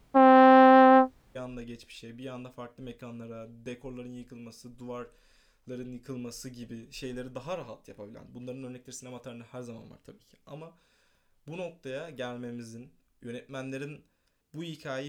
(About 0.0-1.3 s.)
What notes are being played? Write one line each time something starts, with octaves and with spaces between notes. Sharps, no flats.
C4